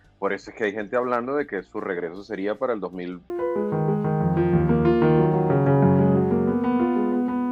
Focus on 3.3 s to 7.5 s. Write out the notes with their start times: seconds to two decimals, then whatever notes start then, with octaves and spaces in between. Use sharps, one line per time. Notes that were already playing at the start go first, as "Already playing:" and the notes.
Already playing: F4
3.39 B4
3.56 G#3
3.72 D#3
3.88 G#3
4.04 D#3
4.21 F2
4.37 F3
4.53 D#2
4.69 A#3
4.85 F4
5.02 D#3
5.18 F#3
5.33 F#3
5.50 C#3
5.66 C#3
5.82 F#2
5.99 G#3
6.15 F#3
6.31 A#3
6.47 B3
6.64 B3
6.79 F4
6.96 G#3
7.12 B3
7.28 B3